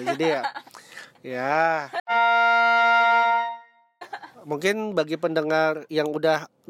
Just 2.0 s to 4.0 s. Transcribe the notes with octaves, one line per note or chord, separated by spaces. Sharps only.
F5 A#5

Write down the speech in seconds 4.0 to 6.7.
mungkin bagi pendengar yang udah